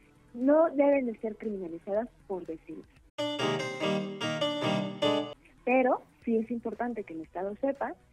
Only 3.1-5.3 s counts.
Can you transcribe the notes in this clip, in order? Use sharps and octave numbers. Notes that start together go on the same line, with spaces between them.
D4 D5
C3 D#3 G#3 A#3 A#4
C4 C5
D#3 G3 A#3
D#3 A#3 A#4
D4 D5
C3 D#3 G3 A#3
D3 G#3 D4 D5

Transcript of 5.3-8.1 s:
Pero sí es importante que el Estado sepa